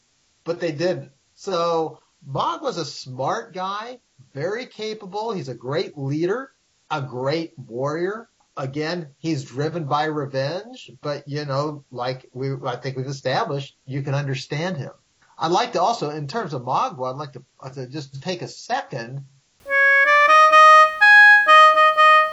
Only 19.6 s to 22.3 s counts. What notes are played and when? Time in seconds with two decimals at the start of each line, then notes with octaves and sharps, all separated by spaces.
19.68 C#5
20.06 D5
20.28 D#5
20.51 D#5
21.01 G#5
21.47 D#5
21.75 D#5
21.97 D#5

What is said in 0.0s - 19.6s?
but they didn't. So Mog was a smart guy, very capable. He's a great leader, a great warrior. Again, he's driven by revenge, but you know, like we, I think we've established, you can understand him. I'd like to also, in terms of Magua, I'd like to, uh, to just take a second